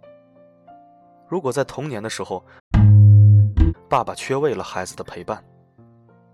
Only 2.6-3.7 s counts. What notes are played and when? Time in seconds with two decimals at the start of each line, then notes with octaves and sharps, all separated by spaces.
2.74 G#2
3.57 E2 D#4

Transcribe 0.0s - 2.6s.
如果在童年的时候，